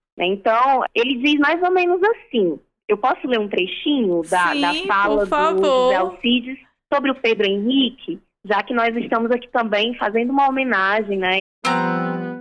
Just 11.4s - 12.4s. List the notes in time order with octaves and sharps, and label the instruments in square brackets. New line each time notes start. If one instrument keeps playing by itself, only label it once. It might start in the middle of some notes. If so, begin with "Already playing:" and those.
[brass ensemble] F3 G3 G4 [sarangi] B3 [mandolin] C4 A#5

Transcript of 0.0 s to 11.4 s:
Então, ele diz mais ou menos assim: eu posso ler um trechinho da, Sim, da fala do José Alcides sobre o Pedro Henrique, já que nós estamos aqui também fazendo uma homenagem né, a